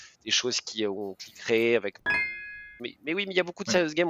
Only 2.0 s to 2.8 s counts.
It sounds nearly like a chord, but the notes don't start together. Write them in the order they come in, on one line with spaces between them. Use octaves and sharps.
G#6 D#7 C7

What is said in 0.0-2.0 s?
des choses qui euh, on cliquerait avec.